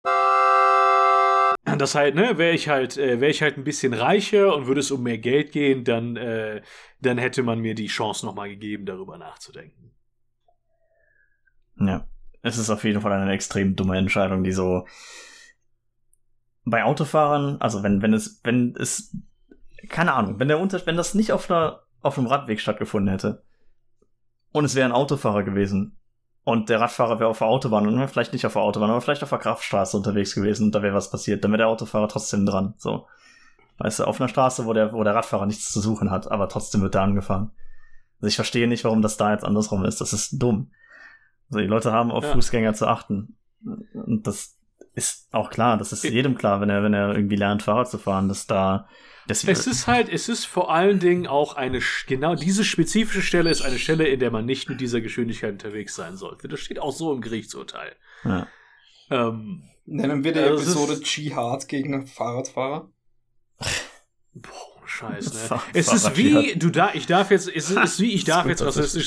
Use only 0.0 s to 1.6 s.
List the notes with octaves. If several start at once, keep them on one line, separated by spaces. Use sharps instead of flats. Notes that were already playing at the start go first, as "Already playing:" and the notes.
G4 C5 F5 E6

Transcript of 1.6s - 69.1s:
Das halt, ne, wäre ich halt, äh, wäre ich halt ein bisschen reicher und würde es um mehr Geld gehen, dann, äh, dann hätte man mir die Chance nochmal gegeben, darüber nachzudenken. Ja es ist auf jeden Fall eine extrem dumme Entscheidung, die so bei Autofahrern, also wenn, wenn es, wenn es, keine Ahnung, wenn der Unter wenn das nicht auf einer, auf einem Radweg stattgefunden hätte und es wäre ein Autofahrer gewesen und der Radfahrer wäre auf der Autobahn und vielleicht nicht auf der Autobahn, aber vielleicht auf der Kraftstraße unterwegs gewesen und da wäre was passiert, dann wäre der Autofahrer trotzdem dran, so. Weißt du, auf einer Straße, wo der, wo der Radfahrer nichts zu suchen hat, aber trotzdem wird er angefahren. Also ich verstehe nicht, warum das da jetzt andersrum ist. Das ist dumm. Also die Leute haben auf ja. Fußgänger zu achten. Und das ist auch klar, das ist jedem klar, wenn er, wenn er irgendwie lernt, Fahrrad zu fahren, dass da. es ist halt, es ist vor allen Dingen auch eine, genau diese spezifische Stelle ist eine Stelle, in der man nicht mit dieser Geschwindigkeit unterwegs sein sollte. Das steht auch so im Gerichtsurteil. Ja. Ähm, Nennen wir die also Episode Jihad gegen Fahrradfahrer? Boah. Scheiß, ne? es ist wie, du da, ich darf jetzt, es ist wie, ich darf jetzt rassistisch